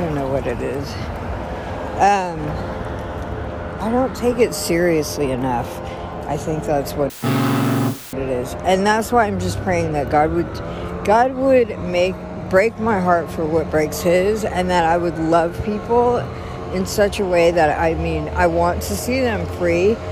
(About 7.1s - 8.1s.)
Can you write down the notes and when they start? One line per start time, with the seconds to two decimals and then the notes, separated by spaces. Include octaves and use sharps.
7.24 A#2 C#3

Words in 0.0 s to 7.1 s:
don't know what it is. Um, I don't take it seriously enough. I think that's what